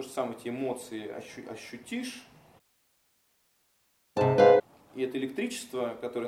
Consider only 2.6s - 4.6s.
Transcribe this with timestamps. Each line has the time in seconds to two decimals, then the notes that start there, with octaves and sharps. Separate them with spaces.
4.17 G#2 C3 A5
4.38 G#2 B4 F5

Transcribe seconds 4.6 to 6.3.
и это электричество, которое